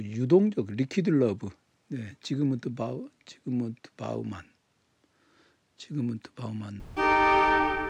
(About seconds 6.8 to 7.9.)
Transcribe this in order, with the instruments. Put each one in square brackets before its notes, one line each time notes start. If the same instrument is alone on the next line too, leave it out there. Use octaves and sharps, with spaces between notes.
[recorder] D#4 [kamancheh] G4 A4